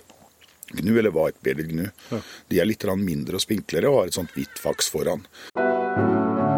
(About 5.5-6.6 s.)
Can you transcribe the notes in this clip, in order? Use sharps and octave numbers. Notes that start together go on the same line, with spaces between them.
G3 B3 F#4 B4 E5
A2 F#3 C#4 F#4 A4
D3 A3 C#4